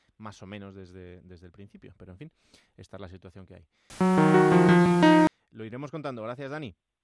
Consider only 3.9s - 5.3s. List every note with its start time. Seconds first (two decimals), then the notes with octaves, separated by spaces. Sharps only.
4.00 F#3
4.18 D#3
4.34 F#4
4.52 F3
4.69 F3
4.86 F3
5.03 D#4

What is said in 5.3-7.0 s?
Lo iremos contando. Gracias, Dani.